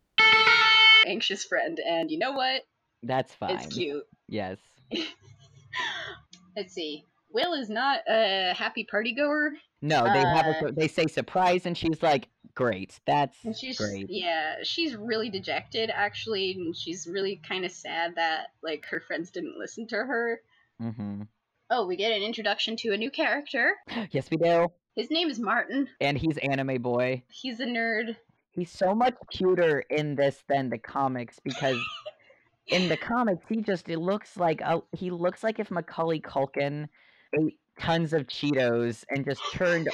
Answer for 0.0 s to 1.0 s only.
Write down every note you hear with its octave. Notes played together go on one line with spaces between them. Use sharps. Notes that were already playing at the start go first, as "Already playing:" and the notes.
A4
A4
A#4
A4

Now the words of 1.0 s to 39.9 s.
anxious friend, and you know what? That's fine. It's cute. Yes. Let's see. Will is not a happy party goer. No, they have Uh, a, they say surprise, and she's like, "Great, that's And she's great." yeah, she's really dejected actually, and she's really kind of sad that like her friends didn't listen to her. Mm-hmm. Oh, we get an introduction to a new character. Yes, we do. His name is Martin. And he's anime boy. He's a nerd. He's so much cuter in this than the comics because in the comics he just it looks like a, he looks like if Macaulay Culkin ate tons of Cheetos and just turned